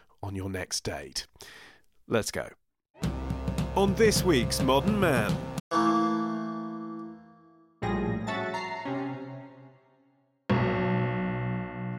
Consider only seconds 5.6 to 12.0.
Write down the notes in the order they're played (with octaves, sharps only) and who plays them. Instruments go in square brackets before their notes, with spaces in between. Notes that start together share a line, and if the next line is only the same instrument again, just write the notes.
[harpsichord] E3 A3 A#3
[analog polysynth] A#1 A2 F3 G3 G#4 A#6
C#4 F#4 E5 A5 A6
A#5 C7
C3 C#4
[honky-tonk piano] B1